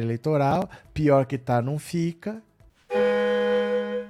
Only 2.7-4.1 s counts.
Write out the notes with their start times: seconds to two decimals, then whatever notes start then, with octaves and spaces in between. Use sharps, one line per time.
2.91 G#3 B4